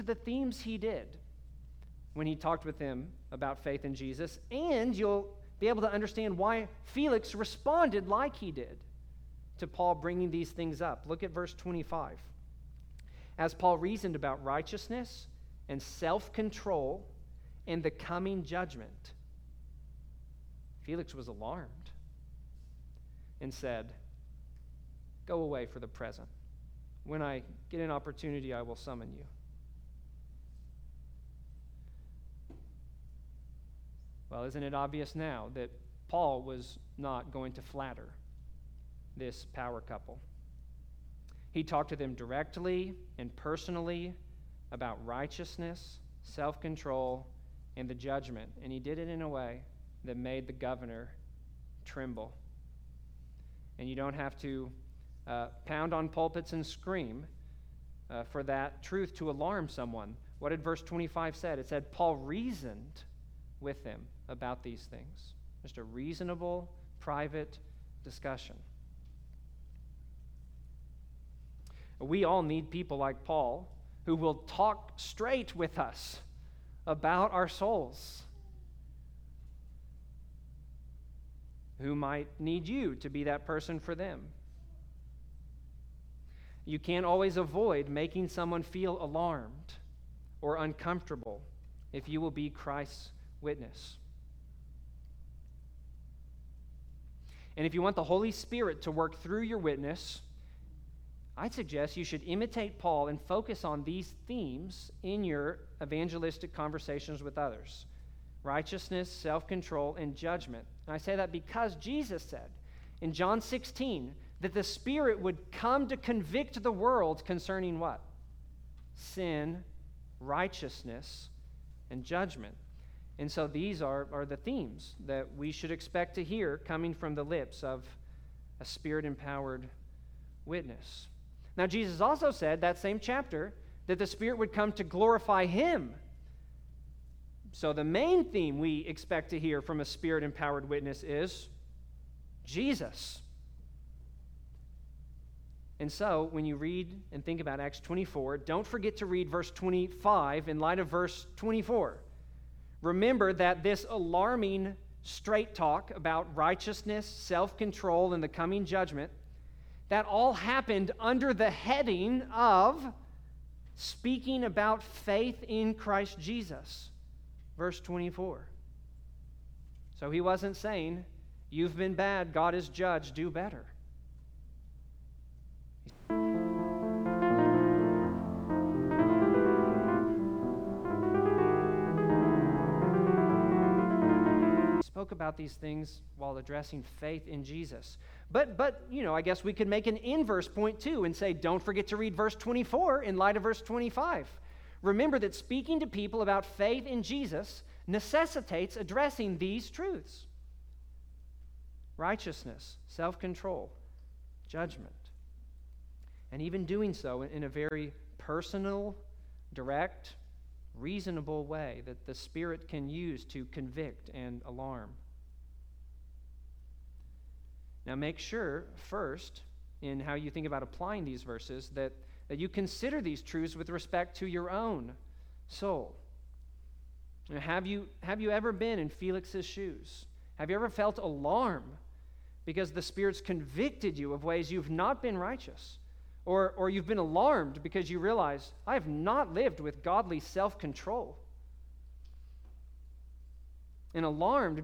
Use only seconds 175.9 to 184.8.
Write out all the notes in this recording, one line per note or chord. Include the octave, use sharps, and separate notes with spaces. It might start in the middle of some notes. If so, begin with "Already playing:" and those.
A3 E4
F3
F3
A3
F3 F4
F4
A#2
D#4
F4
F3 E4
A3
F2
F2
F3 D#4
C3
D#4
A2 E4
F4
G#3 G4
B4
A2 F#4
A2
F4
B2 E4
G3
B2
G3
F4
G#2 E4
F#4
G#2 G4
G#4
D#3 F#4
G#3 G4
E3 G4
G#4
D2 D#4
E4
C#3
E3
F#3 F4
G4
F#3 F#4
E4
A2 E4
F#3 F#4
F4
A3 F4
E4
A2 D#4
F4
E4
A2 D#4
E4
F3
F4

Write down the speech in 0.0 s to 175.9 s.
the themes he did when he talked with them about faith in Jesus, and you'll be able to understand why Felix responded like he did to Paul bringing these things up. Look at verse 25. As Paul reasoned about righteousness and self control and the coming judgment, Felix was alarmed and said, Go away for the present. When I get an opportunity, I will summon you. Well, isn't it obvious now that Paul was not going to flatter this power couple? He talked to them directly and personally about righteousness, self control, and the judgment, and he did it in a way that made the governor tremble. And you don't have to uh, pound on pulpits and scream uh, for that truth to alarm someone. What did verse 25 said? It said Paul reasoned with them about these things. Just a reasonable, private discussion. We all need people like Paul who will talk straight with us about our souls, who might need you to be that person for them. You can't always avoid making someone feel alarmed or uncomfortable if you will be Christ's witness. And if you want the Holy Spirit to work through your witness, I'd suggest you should imitate Paul and focus on these themes in your evangelistic conversations with others righteousness, self control, and judgment. And I say that because Jesus said in John 16 that the Spirit would come to convict the world concerning what? Sin, righteousness, and judgment. And so these are, are the themes that we should expect to hear coming from the lips of a spirit empowered witness. Now, Jesus also said, that same chapter, that the Spirit would come to glorify Him. So, the main theme we expect to hear from a Spirit empowered witness is Jesus. And so, when you read and think about Acts 24, don't forget to read verse 25 in light of verse 24. Remember that this alarming straight talk about righteousness, self control, and the coming judgment that all happened under the heading of speaking about faith in Christ Jesus. Verse 24. So he wasn't saying, You've been bad, God is judge, do better. He